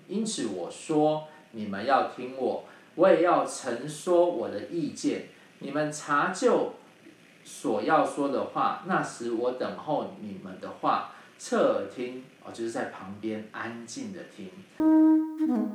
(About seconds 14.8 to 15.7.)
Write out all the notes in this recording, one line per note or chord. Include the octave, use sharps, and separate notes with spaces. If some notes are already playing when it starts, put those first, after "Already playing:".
Already playing: D#4
D#4
B3
G#3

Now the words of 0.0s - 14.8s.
因此我说。你们要听我，我也要陈说我的意见。你们查就所要说的话，那时我等候你们的话，侧耳听，哦，就是在旁边安静的听。